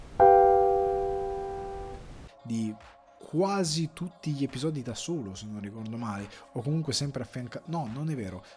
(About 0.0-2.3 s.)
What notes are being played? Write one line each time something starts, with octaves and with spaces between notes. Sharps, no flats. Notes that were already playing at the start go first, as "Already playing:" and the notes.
G4 B4 F5 G5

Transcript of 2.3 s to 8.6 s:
di quasi tutti gli episodi da solo, se non ricordo male, o comunque sempre affiancato. No, non è vero.